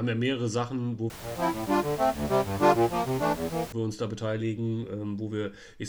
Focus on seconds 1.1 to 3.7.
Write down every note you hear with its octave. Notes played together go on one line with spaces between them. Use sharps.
A#2
F3 C4 E4
A2
G3 D4 F4
D3
A3 C4
D2
C3 G3
G2
D3 G3 D4 F4
A#2
F3 A#3
C3
E3 A3 D4
E2
E3 A#3